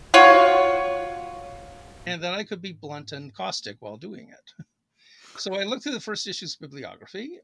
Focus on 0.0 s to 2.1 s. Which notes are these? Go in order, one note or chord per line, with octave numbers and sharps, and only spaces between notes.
F4 F#4 C#5